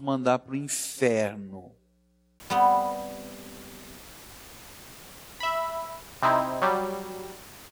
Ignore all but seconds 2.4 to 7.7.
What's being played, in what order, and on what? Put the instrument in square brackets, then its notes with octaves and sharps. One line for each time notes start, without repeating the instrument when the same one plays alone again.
[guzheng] G3 B3 C4
[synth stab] E5 B5
C3 C4 D#4 E4
F#3 G3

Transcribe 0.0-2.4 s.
mandar para o inferno.